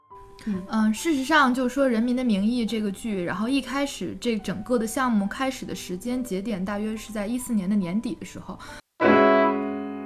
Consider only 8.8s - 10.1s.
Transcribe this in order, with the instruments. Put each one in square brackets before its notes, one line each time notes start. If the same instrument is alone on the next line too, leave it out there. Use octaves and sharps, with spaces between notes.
[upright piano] G#3 C#4 F#4 B4 E5 [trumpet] E4